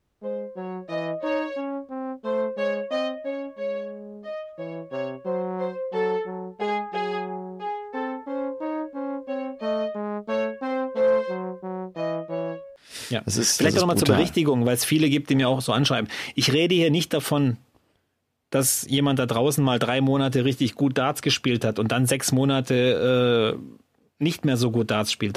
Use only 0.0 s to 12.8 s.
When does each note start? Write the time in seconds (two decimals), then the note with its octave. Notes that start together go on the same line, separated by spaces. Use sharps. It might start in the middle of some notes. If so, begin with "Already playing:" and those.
0.22 G#3 C5
0.56 F#3 C#5
0.89 E3 D#5
1.23 D#4 C#5
1.57 C#4
1.89 C4
2.24 A3 C5
2.57 G#3 C#5
2.91 C4 D#5
3.24 C#4 C#5
3.58 G#3 C#5
4.24 D#5
4.58 E3 C#5
4.91 C3 C#5
5.25 F#3 C5
5.59 C5
5.92 F#3 A4
6.26 F#3
6.59 G#3 G#4
6.93 F#3 G#4
7.60 G#4
7.93 C4 A4
8.27 C#4 C5
8.60 D#4 C#5
8.93 C#4 C5
9.27 C4 C#5
9.61 A3 D#5
9.95 G#3
10.28 A3 C#5
10.62 C4 C5
10.95 A3 C5
11.29 F#3
11.63 F#3
11.96 E3 D#5
12.29 E3 C#5